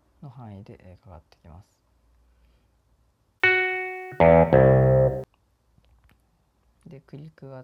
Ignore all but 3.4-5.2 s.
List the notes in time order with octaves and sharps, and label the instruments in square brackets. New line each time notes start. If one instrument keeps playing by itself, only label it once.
[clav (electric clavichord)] F#4
E2
C2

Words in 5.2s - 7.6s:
でクリック